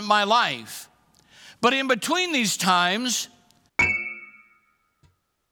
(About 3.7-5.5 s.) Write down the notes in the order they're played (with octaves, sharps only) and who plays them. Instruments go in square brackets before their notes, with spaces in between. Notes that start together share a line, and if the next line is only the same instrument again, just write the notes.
[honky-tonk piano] C#7 D7 E7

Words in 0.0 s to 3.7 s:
my life. But in between these times,